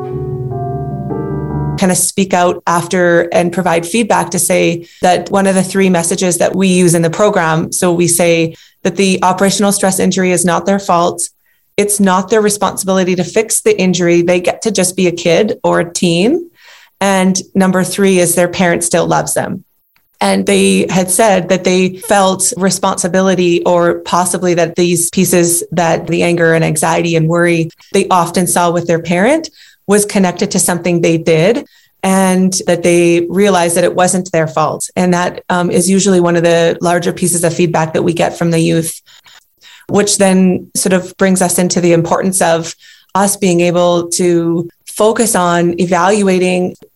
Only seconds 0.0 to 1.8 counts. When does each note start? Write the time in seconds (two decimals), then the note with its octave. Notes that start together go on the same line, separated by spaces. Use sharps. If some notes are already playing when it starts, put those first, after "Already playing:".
Already playing: C3 F#4 G#4
0.11 D2
0.31 C3
0.51 C3 F4 G4
0.71 D2
0.91 G3
1.10 D#3 G4 A4
1.30 D2
1.50 D2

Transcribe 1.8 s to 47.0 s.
kind of speak out after and provide feedback to say that one of the three messages that we use in the program. So we say that the operational stress injury is not their fault. It's not their responsibility to fix the injury. They get to just be a kid or a teen. And number three is their parent still loves them. And they had said that they felt responsibility or possibly that these pieces that the anger and anxiety and worry they often saw with their parent was connected to something they did and that they realized that it wasn't their fault. And that um, is usually one of the larger pieces of feedback that we get from the youth, which then sort of brings us into the importance of us being able to focus on evaluating